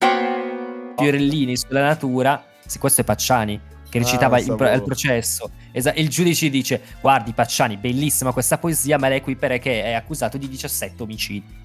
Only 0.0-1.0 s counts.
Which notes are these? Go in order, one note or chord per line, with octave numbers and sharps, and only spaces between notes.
A#3 B3 F#4 C5 C#5 G5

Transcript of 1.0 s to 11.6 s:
fiorellini, sulla natura. Sì, questo è Pacciani che Ah, recitava pro- sapevo. al processo. Esa- il giudice dice: Guardi, Pacciani, bellissima questa poesia, ma lei qui perché è accusato di 17 omicidi.